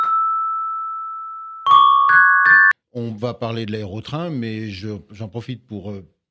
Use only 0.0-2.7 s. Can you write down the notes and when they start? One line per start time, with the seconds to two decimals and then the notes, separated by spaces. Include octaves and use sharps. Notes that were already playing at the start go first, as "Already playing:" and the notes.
Already playing: E6
1.66 C#6
1.71 D6
2.09 F#6 G#6
2.46 G6 A6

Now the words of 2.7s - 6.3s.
On va parler de l'aérotrain, mais j'en profite pour euh,